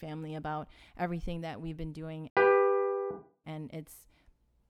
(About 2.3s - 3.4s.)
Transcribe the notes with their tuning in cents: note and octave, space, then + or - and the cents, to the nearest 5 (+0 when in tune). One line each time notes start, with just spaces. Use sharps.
G4 +15 B4 +0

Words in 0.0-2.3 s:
family about everything that we've been doing.